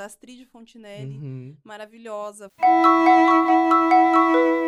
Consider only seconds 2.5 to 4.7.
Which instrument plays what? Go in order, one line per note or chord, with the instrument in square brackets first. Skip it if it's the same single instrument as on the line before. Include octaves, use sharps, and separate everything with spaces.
[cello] E4 [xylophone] F#5
[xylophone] C#6 E6
F#5
C#6 E6
[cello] E4 [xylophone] F#5
[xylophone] C#6 E6
F#5
C#6 E6
B4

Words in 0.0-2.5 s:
a Astrid Fontinelli, Uhum. maravilhosa,